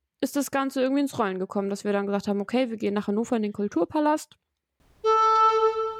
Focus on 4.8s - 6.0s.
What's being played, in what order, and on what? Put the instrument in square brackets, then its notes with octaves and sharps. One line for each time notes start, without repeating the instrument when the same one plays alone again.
[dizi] A4